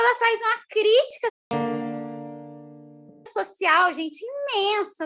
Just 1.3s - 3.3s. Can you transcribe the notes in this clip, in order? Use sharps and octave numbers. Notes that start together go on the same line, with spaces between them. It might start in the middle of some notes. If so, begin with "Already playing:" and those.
D3 A#3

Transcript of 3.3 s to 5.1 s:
social, gente, imensa